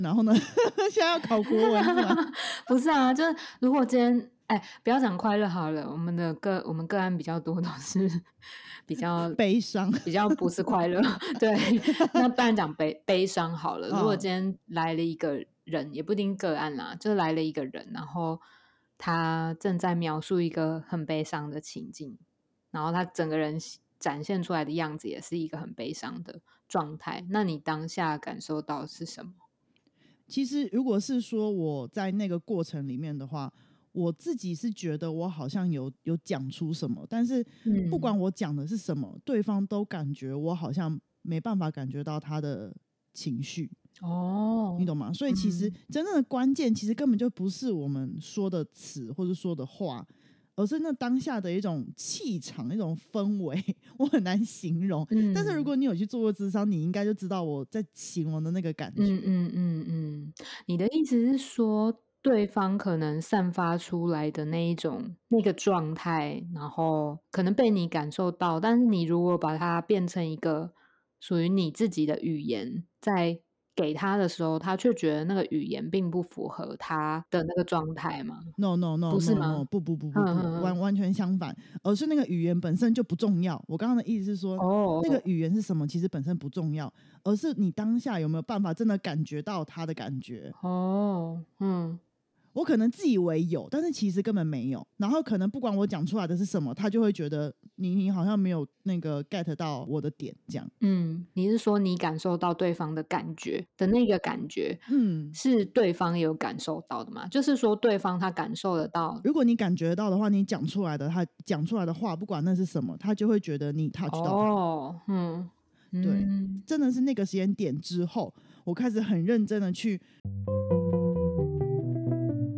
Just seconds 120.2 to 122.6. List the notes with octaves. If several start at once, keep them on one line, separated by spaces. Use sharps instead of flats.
G2
G2 C5
F3 B4
F3 B4
E2 B4
D3 G4
B2 G4
B2 E4
E4
B2
E4
A2 D4